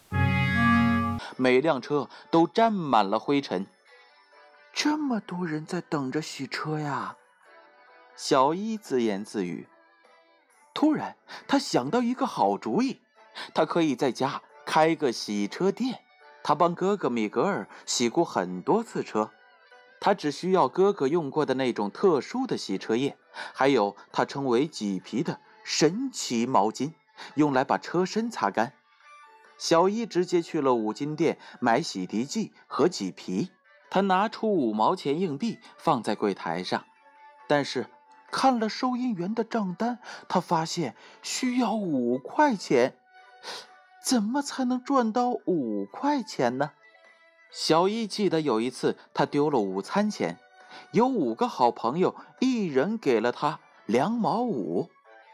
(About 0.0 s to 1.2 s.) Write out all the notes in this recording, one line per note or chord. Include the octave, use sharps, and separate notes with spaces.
F#2 C3 C#4 G#4
A#3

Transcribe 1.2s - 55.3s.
每辆车都沾满了灰尘。这么多人在等着洗车呀！小一自言自语。突然，他想到一个好主意，他可以在家开个洗车店。他帮哥哥米格尔洗过很多次车，他只需要哥哥用过的那种特殊的洗车液，还有他称为麂皮的神奇毛巾，用来把车身擦干。小伊直接去了五金店买洗涤剂和麂皮。他拿出五毛钱硬币放在柜台上，但是。看了收银员的账单，他发现需要五块钱。怎么才能赚到五块钱呢？小易记得有一次他丢了午餐钱，有五个好朋友，一人给了他两毛五。